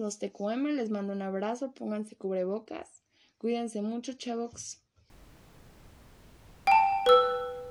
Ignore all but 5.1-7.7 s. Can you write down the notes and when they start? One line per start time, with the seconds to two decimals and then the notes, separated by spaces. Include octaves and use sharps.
6.67 G5 A5
7.06 B4 E6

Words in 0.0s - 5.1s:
Los TQM, les mando un abrazo. Pónganse cubrebocas. Cuídense mucho, chavos.